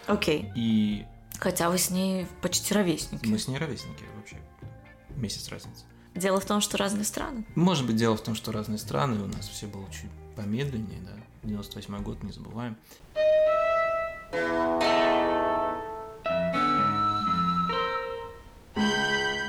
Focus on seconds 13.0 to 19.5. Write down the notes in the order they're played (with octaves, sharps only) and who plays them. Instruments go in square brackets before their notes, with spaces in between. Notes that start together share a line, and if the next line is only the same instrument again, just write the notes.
[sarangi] D#5
E5
[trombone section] E2 [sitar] E3
[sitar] A3 [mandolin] D#4 A4
[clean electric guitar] F2 E5
[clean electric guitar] D3 B3 C#4 [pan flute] E6
[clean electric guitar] G#2
F2
A#4 C5
[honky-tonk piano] C#2 [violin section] B5 G6